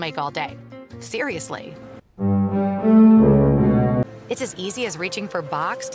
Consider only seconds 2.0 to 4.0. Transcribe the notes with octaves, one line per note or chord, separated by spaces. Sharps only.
G2
G3
A3
C#2
B2